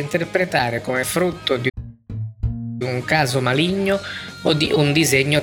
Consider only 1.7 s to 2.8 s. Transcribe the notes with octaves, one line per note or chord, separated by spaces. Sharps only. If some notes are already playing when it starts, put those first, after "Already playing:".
A#2
A2
A#2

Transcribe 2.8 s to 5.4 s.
un caso maligno o di un disegno